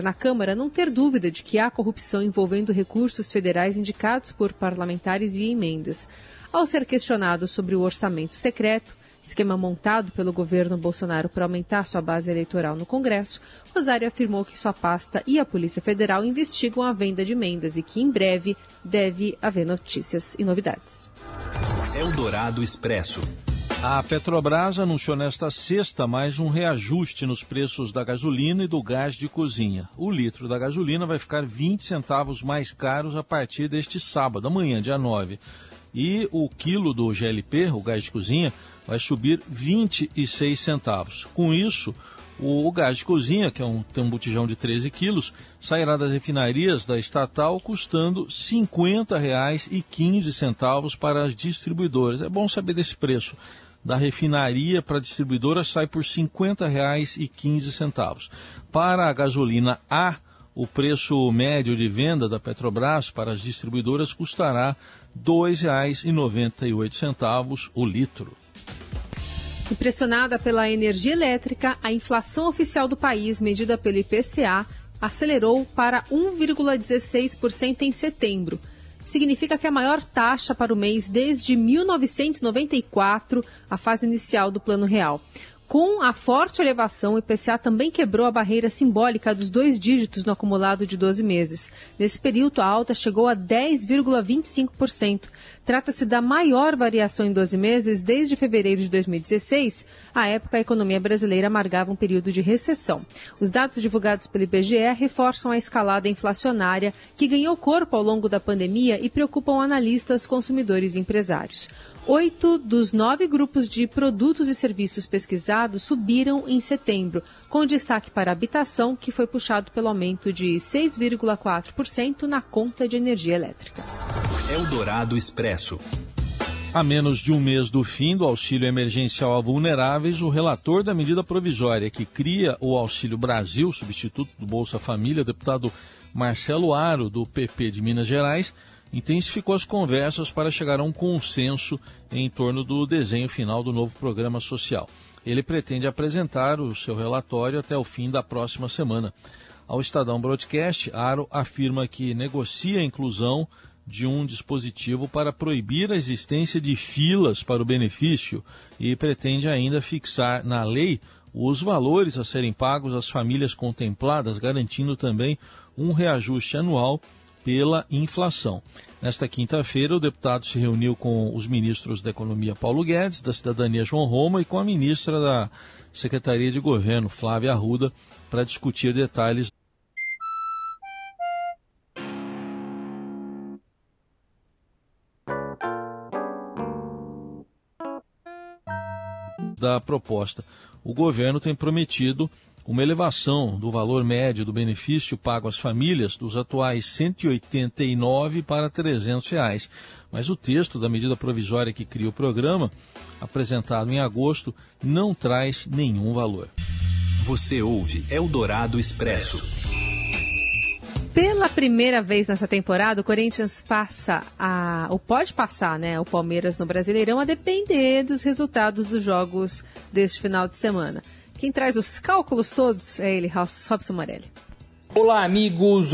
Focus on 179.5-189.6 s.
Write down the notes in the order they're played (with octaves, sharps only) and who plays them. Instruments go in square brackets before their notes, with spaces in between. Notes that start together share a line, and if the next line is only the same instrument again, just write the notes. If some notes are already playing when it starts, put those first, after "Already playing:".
[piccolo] C7
E6
G5
F5
[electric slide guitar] G#3 C#4 F4 C5
[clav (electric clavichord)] C#2 C#3 C#4 B4 D5
A#2 F4 A4 G5
G3 B3 C#4 D4 G4 G#4
D2 G2 A#3
C#4 E4
[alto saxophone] F4
[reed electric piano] G2 A#5 G6 [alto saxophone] E5
[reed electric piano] F3 A3 [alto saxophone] G4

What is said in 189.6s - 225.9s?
da proposta. O governo tem prometido uma elevação do valor médio do benefício pago às famílias dos atuais 189 para 300 reais. Mas o texto da medida provisória que cria o programa, apresentado em agosto, não traz nenhum valor. Você ouve Eldorado Expresso. Pela primeira vez nessa temporada, o Corinthians passa a. ou pode passar, né? O Palmeiras no Brasileirão a depender dos resultados dos jogos deste final de semana. Quem traz os cálculos todos é ele, Robson Morelli. Olá, amigos!